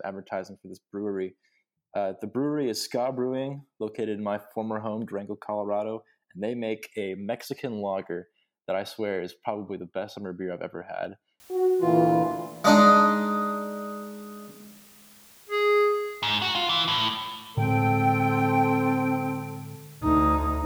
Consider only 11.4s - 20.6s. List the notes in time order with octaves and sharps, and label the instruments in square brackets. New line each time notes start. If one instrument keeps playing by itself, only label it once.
[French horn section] F#4
[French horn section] D2 A#2 E3 [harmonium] F4
[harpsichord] G#3 D4 D#4
[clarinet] G#4
[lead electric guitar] G#2
F#4
F4
E3
A2
[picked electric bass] A2 D3 G#3 [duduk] C4 [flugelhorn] A4 [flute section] G5
[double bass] D2 D#4